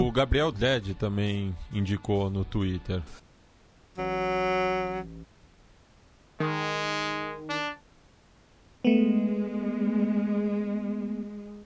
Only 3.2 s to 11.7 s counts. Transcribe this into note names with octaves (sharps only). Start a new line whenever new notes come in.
A1 F#3
D#3 G#3
D4
G#3 A3 B3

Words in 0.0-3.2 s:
O Gabriel Ded também indicou no Twitter.